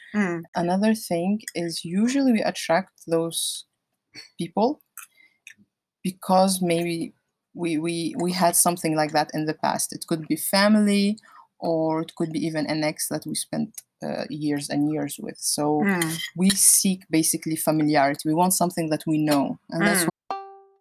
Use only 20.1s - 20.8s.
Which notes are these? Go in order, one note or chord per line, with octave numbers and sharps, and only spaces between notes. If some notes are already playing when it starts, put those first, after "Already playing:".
G4